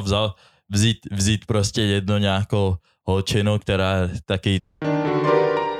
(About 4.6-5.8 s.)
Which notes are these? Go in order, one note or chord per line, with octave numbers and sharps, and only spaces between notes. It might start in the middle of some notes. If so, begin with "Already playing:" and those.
D#3 D4
D3 F#4
G4 A#4 B4 D5 C6
A#5